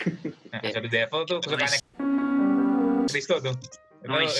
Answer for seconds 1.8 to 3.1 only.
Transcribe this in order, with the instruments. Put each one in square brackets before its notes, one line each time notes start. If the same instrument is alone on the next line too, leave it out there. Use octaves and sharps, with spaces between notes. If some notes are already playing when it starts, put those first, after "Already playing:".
[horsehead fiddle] B3 [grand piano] C#4
[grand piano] C#4
G3
G3
A#3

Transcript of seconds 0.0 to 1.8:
Nah, so the Devil tuh kesukaannya.